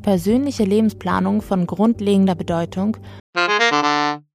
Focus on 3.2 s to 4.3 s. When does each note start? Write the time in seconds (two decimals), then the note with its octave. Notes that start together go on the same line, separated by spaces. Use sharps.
3.36 F3
3.48 G#3
3.59 A#3
3.71 D3
3.82 D3